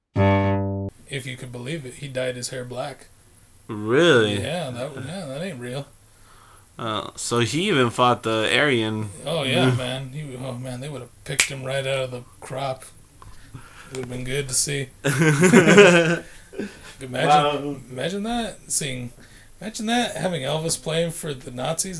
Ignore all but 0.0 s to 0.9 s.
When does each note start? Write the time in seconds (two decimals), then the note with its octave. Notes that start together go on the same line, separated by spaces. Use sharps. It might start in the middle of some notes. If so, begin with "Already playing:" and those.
0.17 G2